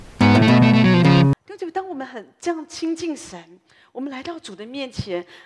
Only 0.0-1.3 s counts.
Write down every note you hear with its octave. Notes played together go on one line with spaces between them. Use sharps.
G#2 B3
A2
A3
B2
A3
A3
F#3
F3
C#3 F3